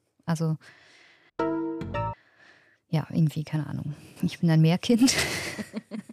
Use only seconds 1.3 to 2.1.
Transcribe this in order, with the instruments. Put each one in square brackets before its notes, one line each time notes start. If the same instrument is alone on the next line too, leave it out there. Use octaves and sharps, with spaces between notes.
[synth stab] G#1 E4 A#4
[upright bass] F1
[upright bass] A1 [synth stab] D5 A#5 E6